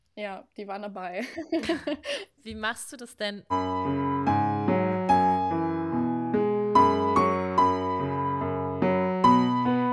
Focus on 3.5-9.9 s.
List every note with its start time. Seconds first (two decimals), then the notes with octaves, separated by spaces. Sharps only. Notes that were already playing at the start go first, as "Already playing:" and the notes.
Already playing: F#2 B5
3.85 C#3
4.27 G#2 G#5
4.68 F#3
5.09 F#2 G#5
5.51 E3
5.92 B2
6.34 G#3
6.75 F#2 B5
7.16 F#3 C#6
7.58 F#2 B5
8.00 C#3
8.41 F#2
8.82 F#3
9.24 B2 B5
9.65 B3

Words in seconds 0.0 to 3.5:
Ja, die waren dabei. wie machst du das denn?